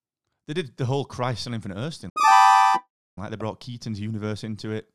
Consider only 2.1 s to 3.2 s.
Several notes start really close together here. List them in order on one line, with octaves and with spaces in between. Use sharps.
D#6 D6 A5 G5 B5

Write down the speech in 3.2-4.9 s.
Like they brought Keaton's universe into it.